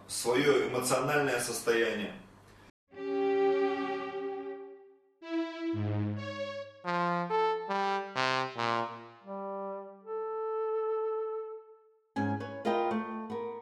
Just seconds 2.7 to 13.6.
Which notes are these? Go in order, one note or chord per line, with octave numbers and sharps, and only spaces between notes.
C#4 G4
E4
G#2
C#5
F3
A4
G3
C3
A#2
G3
A4
G#2 C#4 G#5
B4 C#5
F4 A#4 B4 D#5 E5 G5
A3
B3 A#4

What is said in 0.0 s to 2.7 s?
свое эмоциональное состояние,